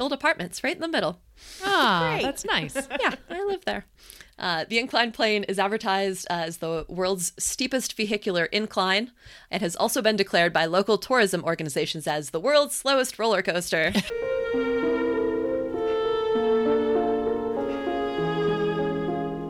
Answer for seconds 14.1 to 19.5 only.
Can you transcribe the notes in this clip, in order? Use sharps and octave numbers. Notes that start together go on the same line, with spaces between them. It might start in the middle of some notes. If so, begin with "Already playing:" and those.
Already playing: A4 A#4
C5
C4
E4
A4
C5
F4 A4
A#4
A#3
D4
F4
A#4
C#4 G#4
F4
E3
G#3
C#4
F4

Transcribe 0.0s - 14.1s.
old apartment's right in the middle Ah, that's nice. yeah, I live there. Uh, the inclined plane is advertised as the world's steepest vehicular incline. and has also been declared by local tourism organizations as the world's slowest roller coaster.